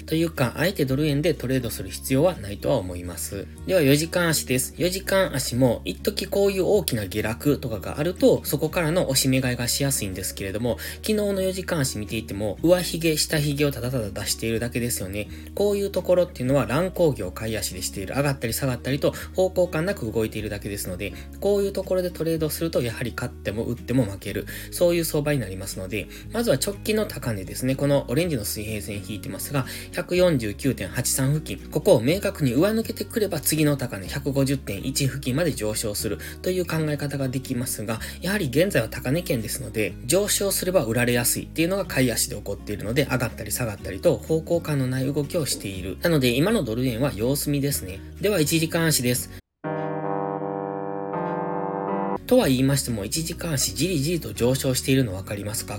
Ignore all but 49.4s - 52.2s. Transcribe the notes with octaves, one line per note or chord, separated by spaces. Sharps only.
G2 D#3
G2
G2
D#3 F3
F3 G3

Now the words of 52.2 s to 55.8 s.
とは言いましても、1時間足じりじりと上昇しているの分かりますか？